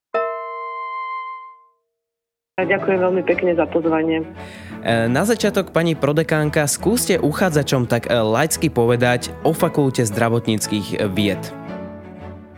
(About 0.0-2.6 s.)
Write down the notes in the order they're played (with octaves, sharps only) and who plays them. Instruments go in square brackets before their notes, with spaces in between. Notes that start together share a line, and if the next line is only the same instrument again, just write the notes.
[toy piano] A#4 E5 A#5 [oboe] C6